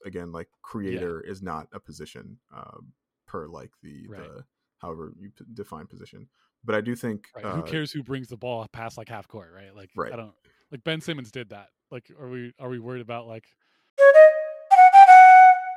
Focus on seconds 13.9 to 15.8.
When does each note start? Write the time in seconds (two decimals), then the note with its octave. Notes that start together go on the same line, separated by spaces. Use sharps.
13.99 C#5
14.14 D#5
14.71 G5
14.76 F#5
14.93 G5
15.07 F#5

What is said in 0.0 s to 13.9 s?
Again, like creator is not a position um, per like the Right. the however you p- define position. But I do think right. uh, Who cares who brings the ball past like half court, right? Like Right. I don't like Ben Simmons did that. Like are we are we worried about like